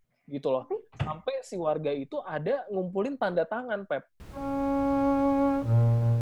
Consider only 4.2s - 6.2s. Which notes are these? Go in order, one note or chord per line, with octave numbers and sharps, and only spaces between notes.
C#4
A#2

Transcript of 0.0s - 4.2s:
gitu loh. Sampai si warga itu ada ngumpulin tanda tangan pep